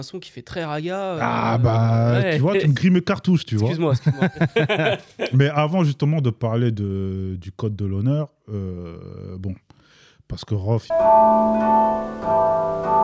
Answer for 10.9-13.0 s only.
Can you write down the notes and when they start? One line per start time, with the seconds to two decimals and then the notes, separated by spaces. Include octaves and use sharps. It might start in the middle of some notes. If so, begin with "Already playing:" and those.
Already playing: E4
10.99 A2 F#3 A3 D4 G4 B4
11.54 B4
11.60 D3 A3 C4 F#4 A4
12.22 G2 E3 G3 D4
12.83 A2 G3 B3 D4 F#4